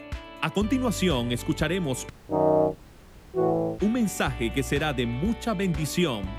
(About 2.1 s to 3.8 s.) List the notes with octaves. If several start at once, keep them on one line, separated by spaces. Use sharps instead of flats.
F#2 D#3 D#4
A2 E3 F#4